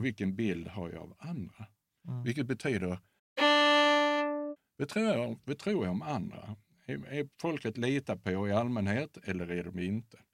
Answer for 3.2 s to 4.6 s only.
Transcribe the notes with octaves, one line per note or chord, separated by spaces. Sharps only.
D4